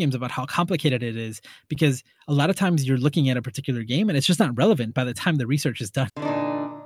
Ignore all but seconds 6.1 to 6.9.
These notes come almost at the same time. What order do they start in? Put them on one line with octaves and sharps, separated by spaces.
D3 E3 D4 D#4 A#2